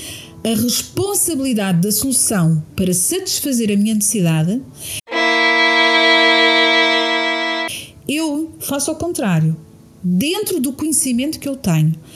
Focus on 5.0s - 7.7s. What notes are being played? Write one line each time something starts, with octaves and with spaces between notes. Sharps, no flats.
A#3 E4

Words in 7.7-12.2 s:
eu faço ao contrário. Dentro do conhecimento que eu tenho,